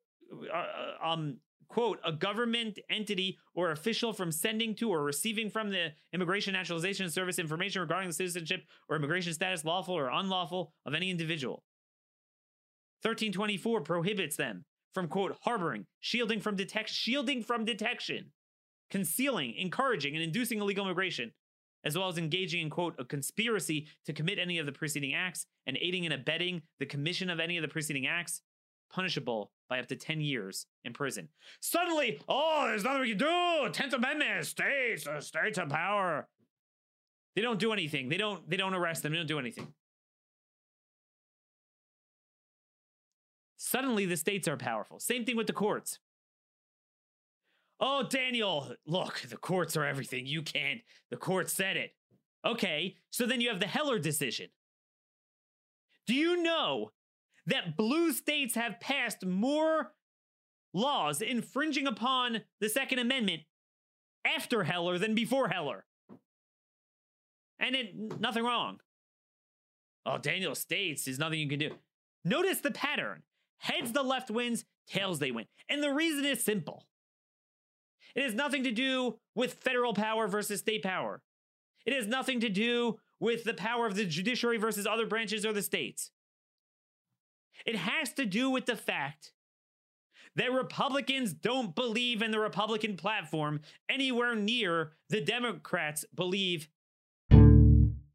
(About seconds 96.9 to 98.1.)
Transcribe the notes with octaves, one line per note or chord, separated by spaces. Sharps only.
C#2 A2 D3